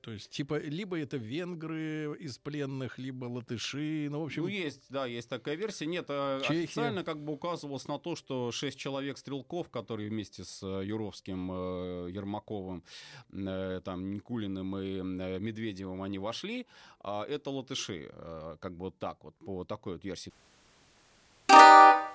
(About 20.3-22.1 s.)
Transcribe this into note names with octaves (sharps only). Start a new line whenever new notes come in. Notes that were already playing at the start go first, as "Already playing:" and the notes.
D#4 G4 B4 D5